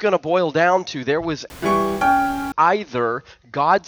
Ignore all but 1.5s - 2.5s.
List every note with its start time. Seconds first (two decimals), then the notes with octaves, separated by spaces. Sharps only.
1.62 E3 G3 C#6
2.01 C#4 G5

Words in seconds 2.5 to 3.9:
either God